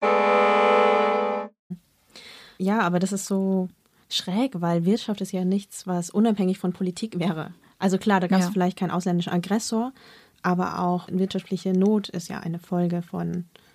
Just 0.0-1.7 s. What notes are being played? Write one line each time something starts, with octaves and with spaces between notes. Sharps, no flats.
G#3 A3 B3 A4 B4 D5